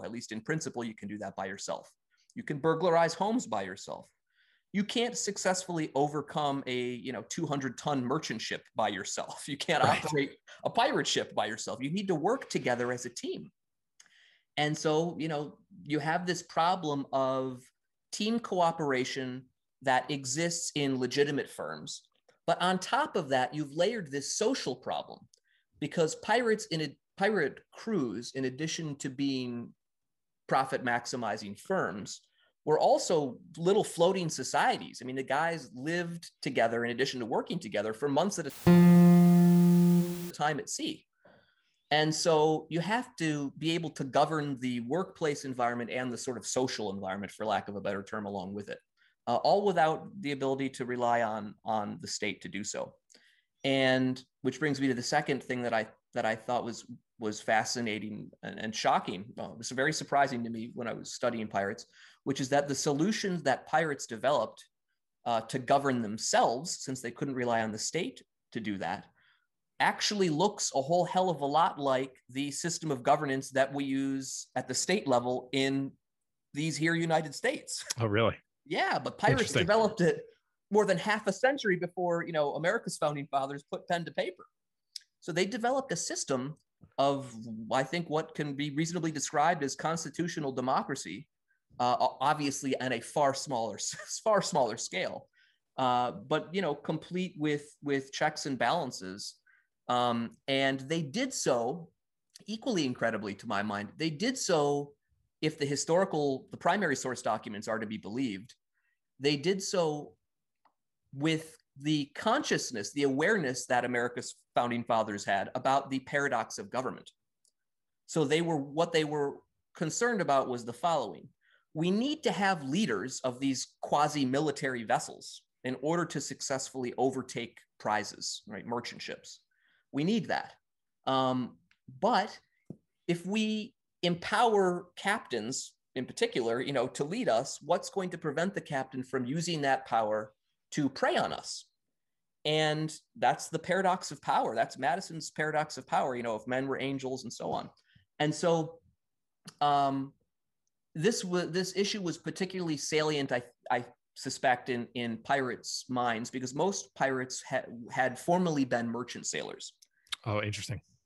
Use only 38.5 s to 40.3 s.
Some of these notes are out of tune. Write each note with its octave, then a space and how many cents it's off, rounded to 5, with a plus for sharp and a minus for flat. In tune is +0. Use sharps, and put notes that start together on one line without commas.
F3 +0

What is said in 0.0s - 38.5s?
At least in principle, you can do that by yourself. You can burglarize homes by yourself. You can't successfully overcome a you know 200 ton merchant ship by yourself. You can't right. operate a pirate ship by yourself. You need to work together as a team. And so, you know, you have this problem of team cooperation that exists in legitimate firms. But on top of that, you've layered this social problem because pirates in a pirate crews, in addition to being profit maximizing firms, were also little floating societies. I mean, the guys lived together in addition to working together for months at a